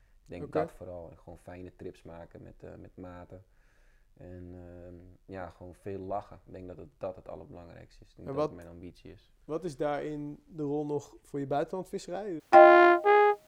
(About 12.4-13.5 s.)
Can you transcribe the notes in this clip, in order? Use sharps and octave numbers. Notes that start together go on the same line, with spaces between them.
F4 D#5 G5
G#4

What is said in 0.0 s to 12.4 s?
Ik denk dat vooral. En gewoon fijne trips maken met, eh, met maten. En ehm, ja, gewoon veel lachen. Ik denk dat het, dat het allerbelangrijkste is. Ik denk En dat wat- het mijn ambitie is. Wat is daarin de rol nog voor je buitenlandvisserij?